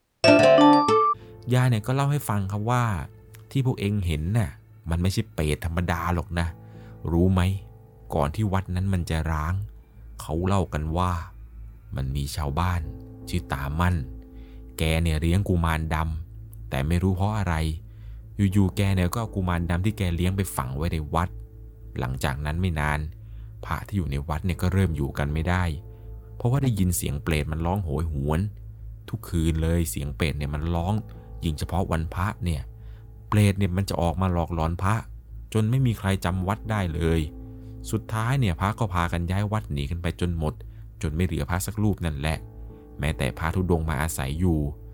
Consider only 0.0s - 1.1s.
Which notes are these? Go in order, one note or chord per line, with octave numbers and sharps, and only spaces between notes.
F3 D4 E5
D3 C4
D4 A5
D6
A4